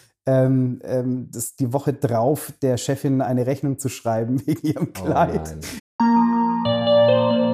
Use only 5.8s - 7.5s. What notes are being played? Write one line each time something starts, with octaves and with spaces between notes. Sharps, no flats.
A#3 A#5
F3
A#3
F3
A#2 D5
A#2
D5
A#2
C5
F3
A#3 D5